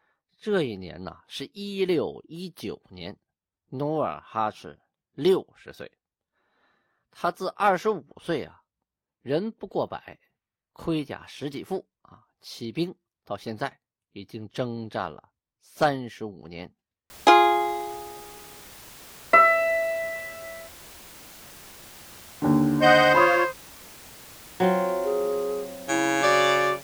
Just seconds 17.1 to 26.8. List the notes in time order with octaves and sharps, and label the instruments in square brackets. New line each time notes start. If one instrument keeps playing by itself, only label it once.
[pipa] F4 G#4
[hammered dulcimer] E5
[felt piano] D#2 D3
[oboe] C5 [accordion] D#5 F#5 G6
[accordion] F4 C#5 [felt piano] B5 D#6
[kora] F#3 C4 F4
[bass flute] G#4
[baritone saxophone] C#3 [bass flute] E4
[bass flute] F#4 [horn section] D5